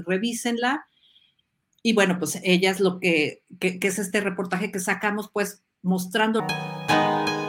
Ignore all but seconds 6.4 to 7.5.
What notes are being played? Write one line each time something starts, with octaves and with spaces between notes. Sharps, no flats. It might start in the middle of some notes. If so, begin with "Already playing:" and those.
Already playing: D#3 F#3 B3 A#5
G#5
D#3 G#3 B3 D#4 G#5
G#5